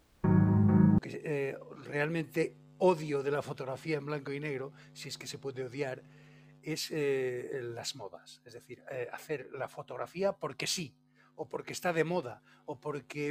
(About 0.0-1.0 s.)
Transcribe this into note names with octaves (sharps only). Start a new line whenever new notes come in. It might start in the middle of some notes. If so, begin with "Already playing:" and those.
G#2 D#3 F#3
G#2
G#2 D#3 F#3